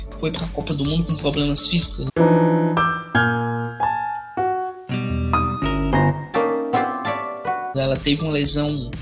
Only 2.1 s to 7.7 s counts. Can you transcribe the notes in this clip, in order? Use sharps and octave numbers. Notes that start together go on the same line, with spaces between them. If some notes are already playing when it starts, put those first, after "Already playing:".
E3 F3 D4 D#4
D6 E6 G6
A#2 G#5 F6 G6 G#6
G#5 A5
F#4
B1 B2 G3
E2
D#6
G1 D2 C#4 E4 A#4
G1 C5 G#5 A#5 A#6
A#3 C#4 D#4 E5 G5 A5
B3 C4 E4 F4 G4 C5
C#5 D5 E5 F5 A5
F#4 B4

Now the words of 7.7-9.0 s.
Ela teve uma lesão.